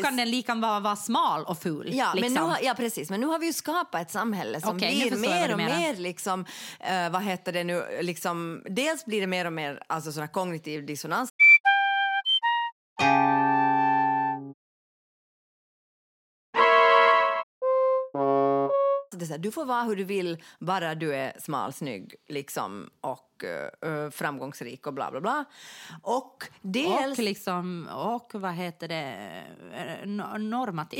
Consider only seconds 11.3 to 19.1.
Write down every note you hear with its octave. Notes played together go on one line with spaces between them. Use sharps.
D7
G5
G7
A#5
C#3 G4 D#5 G5 A5
A#4 C#5 E5 B5 C6
C5
C#3
C#5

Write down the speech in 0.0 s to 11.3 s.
kan den lika vara, vara smal och ful. Ja, liksom. men nu har, ja, precis. Men nu har vi ju skapat ett samhälle som nu blir mer och mer liksom, eh, vad heter det nu, liksom, dels blir det mer och mer alltså, sån här kognitiv dissonans.